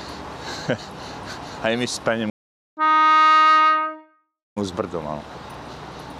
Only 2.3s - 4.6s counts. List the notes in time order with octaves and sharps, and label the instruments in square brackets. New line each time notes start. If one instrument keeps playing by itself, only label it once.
[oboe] D#4